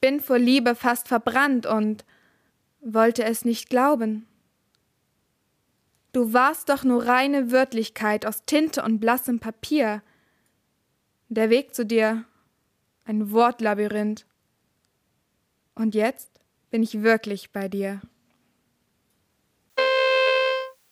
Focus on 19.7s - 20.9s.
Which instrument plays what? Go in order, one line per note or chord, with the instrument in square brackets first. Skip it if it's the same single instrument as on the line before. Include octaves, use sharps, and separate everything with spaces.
[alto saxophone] C5